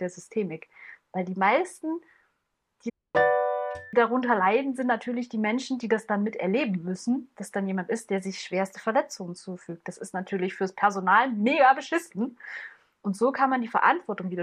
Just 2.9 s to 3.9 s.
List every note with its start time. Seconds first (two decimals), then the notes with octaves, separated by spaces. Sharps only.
3.15 B4 D5 F#5 A6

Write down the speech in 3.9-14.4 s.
darunter leiden, sind natürlich die Menschen, die das dann miterleben müssen, dass dann jemand ist, der sich schwerste Verletzungen zufügt. Das ist natürlich fürs Personal mega beschissen. Und so kann man die Verantwortung wieder